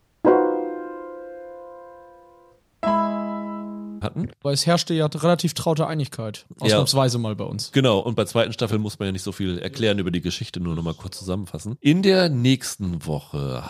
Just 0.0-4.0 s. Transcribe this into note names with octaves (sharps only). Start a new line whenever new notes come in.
D#4 F4 F#4 B4 C5
G#3 E4 E5 B5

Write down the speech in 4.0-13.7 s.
hatten. Weil es herrschte ja relativ traute Einigkeit. Ausnahmsweise mal bei uns. Genau, und bei zweiten Staffel muss man ja nicht so viel erklären über die Geschichte, nur nochmal kurz zusammenfassen. In der nächsten Woche